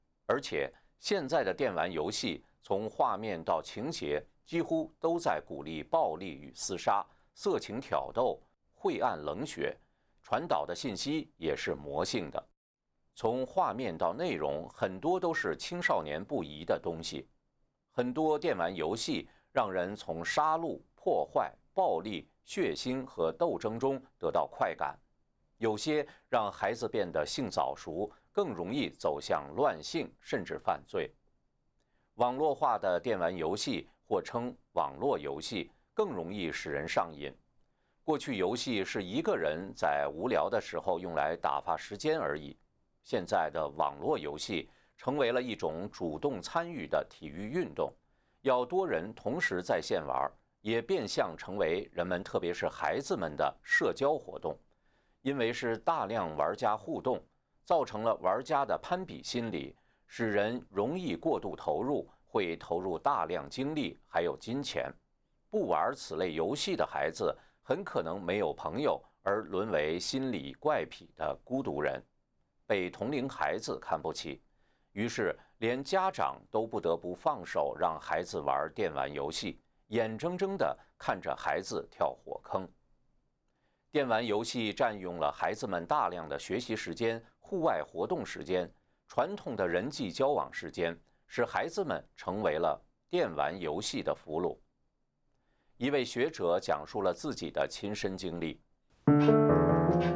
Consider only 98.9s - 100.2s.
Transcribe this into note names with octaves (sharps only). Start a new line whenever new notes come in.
D3
A3
E2
E2
F3